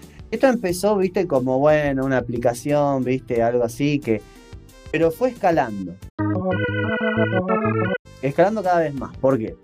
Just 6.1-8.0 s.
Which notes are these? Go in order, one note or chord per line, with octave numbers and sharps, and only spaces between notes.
G#2 D#4
F#3
G#2 B4
G#2
A3
A3
A2
F#3
A3 A4
A2 G#4
A4
F#3 B4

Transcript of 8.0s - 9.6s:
escalando cada vez más. ¿Por qué?